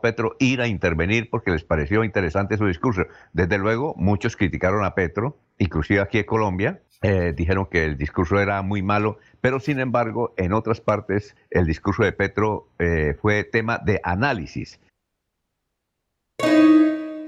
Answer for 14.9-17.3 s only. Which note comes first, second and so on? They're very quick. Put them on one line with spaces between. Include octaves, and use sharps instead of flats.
C#5 D#4 E4